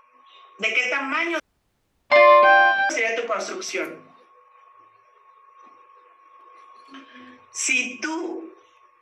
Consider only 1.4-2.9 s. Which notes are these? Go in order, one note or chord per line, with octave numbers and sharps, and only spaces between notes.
F4 D5 C6
G5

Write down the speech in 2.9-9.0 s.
sería tu construcción? Si tú